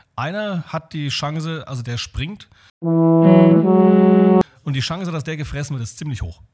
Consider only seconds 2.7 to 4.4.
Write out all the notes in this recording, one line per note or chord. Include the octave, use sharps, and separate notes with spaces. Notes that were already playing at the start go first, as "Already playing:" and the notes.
E3
F#3
F#3 G#3